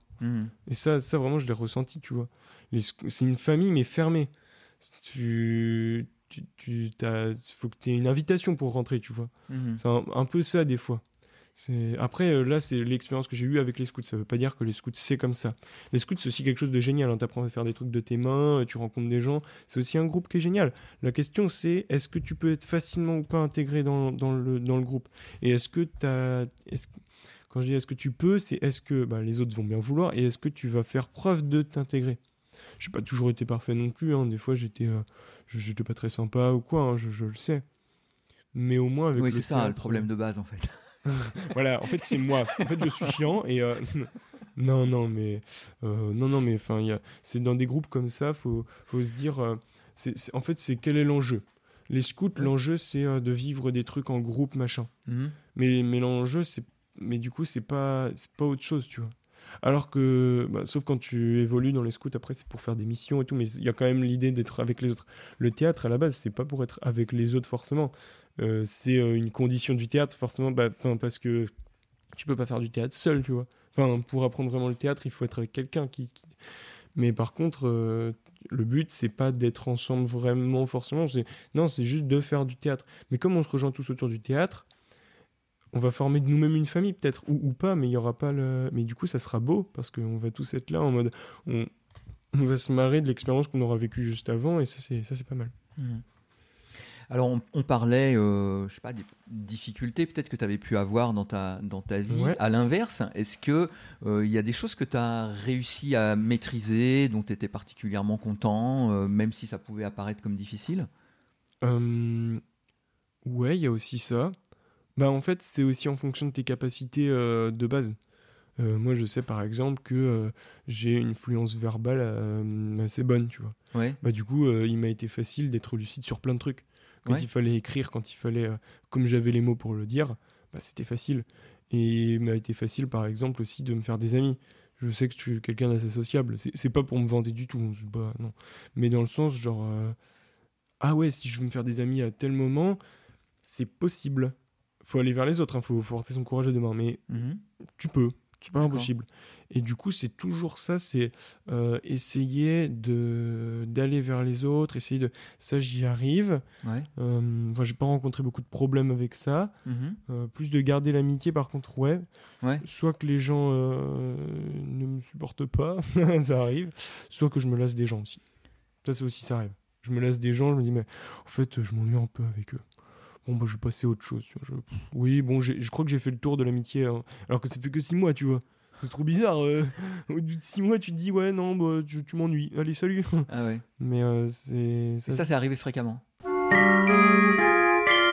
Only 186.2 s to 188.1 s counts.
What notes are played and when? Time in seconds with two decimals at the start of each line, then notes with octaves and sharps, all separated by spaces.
186.25 D4 F#4 F5
186.51 G3 A#6 B6
186.87 A3 G#4 D7
187.38 F4 G#4 G#5
187.87 F4 D5 B6 C7 G7